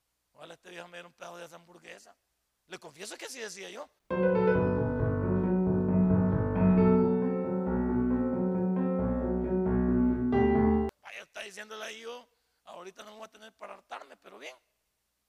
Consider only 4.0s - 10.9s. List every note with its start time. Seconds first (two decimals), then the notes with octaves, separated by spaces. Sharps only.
4.10 F#3 C5
4.23 B4
4.33 F#3 A4
4.47 B4
4.55 G1
4.77 G1
4.99 G1
5.22 F#3
5.44 F#3
5.66 G1
5.89 F#2
6.10 G1
6.32 G1
6.56 F#2
6.77 B2 A4
7.00 F#3
7.22 C4
7.44 F#3
7.66 B1
7.89 B2
8.10 C4
8.33 F#3
8.55 F#3
8.76 C4
8.99 B1
9.22 F#3
9.44 F#3
9.66 B1
9.88 B2
10.10 B2
10.32 D2 G4
10.55 D2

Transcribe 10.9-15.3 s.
Vaya, está diciéndole ahí yo, ahorita no me voy a tener para hartarme, pero bien.